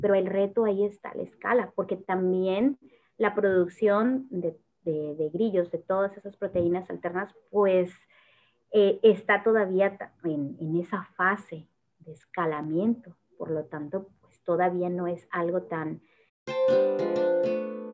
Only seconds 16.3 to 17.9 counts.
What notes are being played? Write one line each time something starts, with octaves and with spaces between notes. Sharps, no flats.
C5 G5 A5
G3 B3 D4
F3 G#3
D4
A3 B3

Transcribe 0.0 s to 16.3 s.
Pero el reto ahí está, la escala, porque también la producción de, grillos, de todas esas proteínas alternas, pues eh, está todavía en, en, esa fase de escalamiento. Por lo tanto, pues todavía no es algo tan,